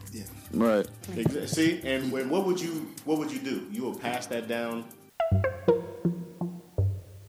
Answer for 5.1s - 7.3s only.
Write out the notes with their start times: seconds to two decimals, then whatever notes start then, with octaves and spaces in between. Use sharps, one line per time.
5.20 E5
5.32 G2
5.44 C5
5.68 F3 A#4
6.05 F3
6.41 F3
6.78 G2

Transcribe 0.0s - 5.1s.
Yeah. Right. Exa- See, and when, what would you what would you do? You will pass that down